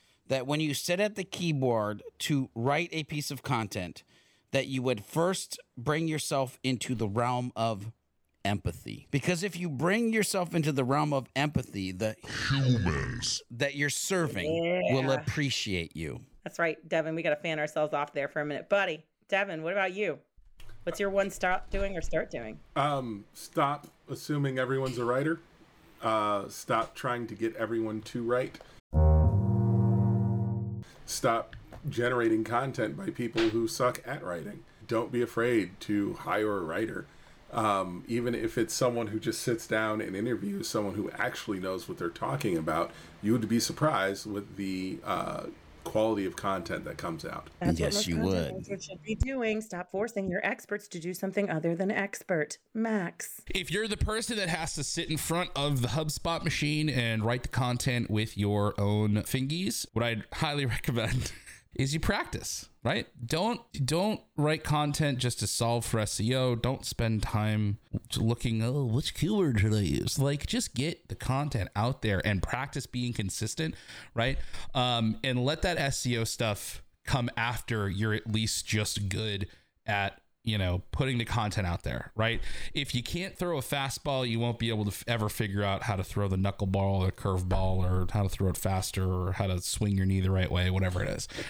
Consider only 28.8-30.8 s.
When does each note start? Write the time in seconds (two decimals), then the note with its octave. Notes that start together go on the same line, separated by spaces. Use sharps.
28.94 D#2
29.29 G2 A#2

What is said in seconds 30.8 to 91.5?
Stop generating content by people who suck at writing. Don't be afraid to hire a writer. Um, even if it's someone who just sits down and interviews someone who actually knows what they're talking about, you would be surprised with the uh, quality of content that comes out. That's Yes, most you would. makers should be doing. Stop forcing your experts to do something other than expert. Max. if you're the person that has to sit in front of the HubSpot machine and write the content with your own fingies, what I'd highly recommend is you practice, right? Don't don't write content just to solve for SEO. Don't spend time looking, oh, which keyword should I use? Like just get the content out there and practice being consistent, right? Um, and let that SEO stuff come after you're at least just good at you know, putting the content out there, right? If you can't throw a fastball, you won't be able to f- ever figure out how to throw the knuckleball or the curveball or how to throw it faster or how to swing your knee the right way, whatever it is,